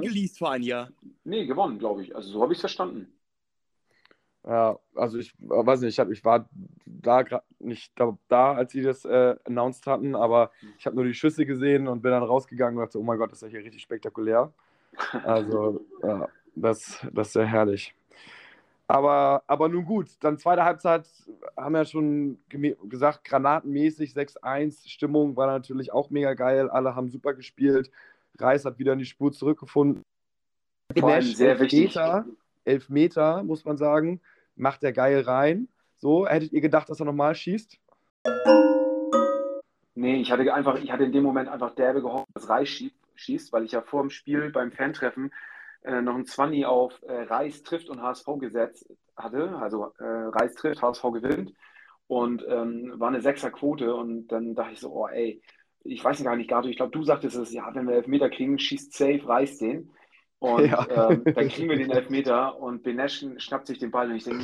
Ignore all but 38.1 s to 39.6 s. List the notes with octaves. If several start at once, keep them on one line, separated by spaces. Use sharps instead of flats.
B4 D#5
D4 D#4 C5 A#5 B5
F4 C#5 D#6